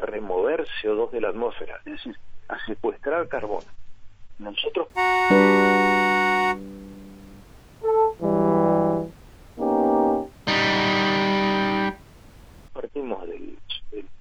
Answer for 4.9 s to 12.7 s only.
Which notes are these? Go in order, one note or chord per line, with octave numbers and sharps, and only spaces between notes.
F#4 F#5 A#5
G3 D4 B4
A4
G2 E3 F#3 G3
A#3 B3 C#4 D#4 G4
G3 D#4